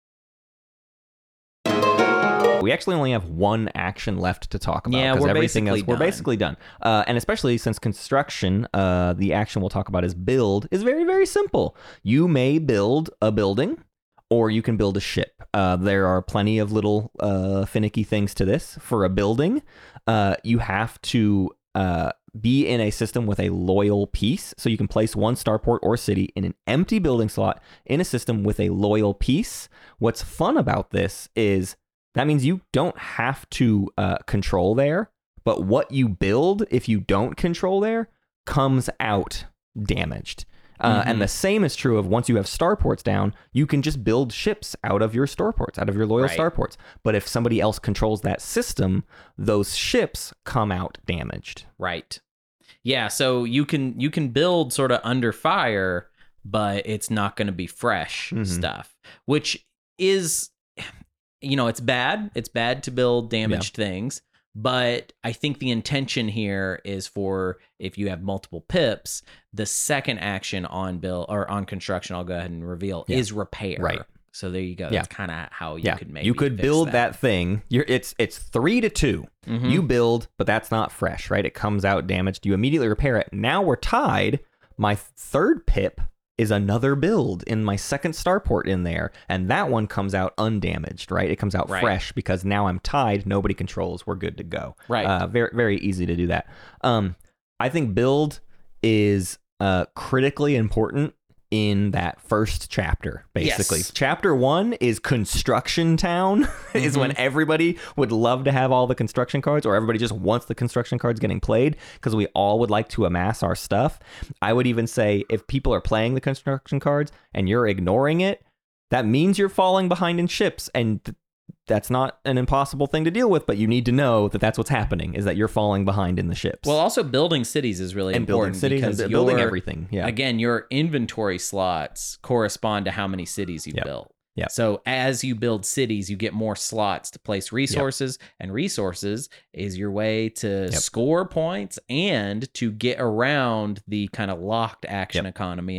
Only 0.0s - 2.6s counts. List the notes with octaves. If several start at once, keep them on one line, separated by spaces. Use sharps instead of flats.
G#2 G#3 E5 A5 C6
C5
F#4 A#4 C#5
G#3
A#4 D5